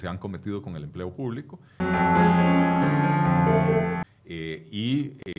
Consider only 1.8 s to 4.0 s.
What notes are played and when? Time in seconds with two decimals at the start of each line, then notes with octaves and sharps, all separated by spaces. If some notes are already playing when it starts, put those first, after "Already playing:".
Already playing: F2 F#3
1.94 F2
2.15 F3 G#3
2.38 C#4
2.60 C#4
2.82 D3 F3
3.03 F3
3.25 F2
3.47 A3
3.68 A3